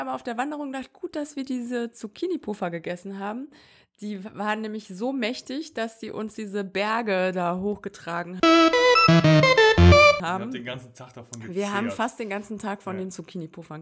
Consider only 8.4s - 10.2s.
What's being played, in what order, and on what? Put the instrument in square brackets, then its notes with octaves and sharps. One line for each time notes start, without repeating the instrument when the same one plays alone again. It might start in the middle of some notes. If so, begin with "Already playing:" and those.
[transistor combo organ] E4
B4
E6
E3
D#3
C5
A4
F2
D5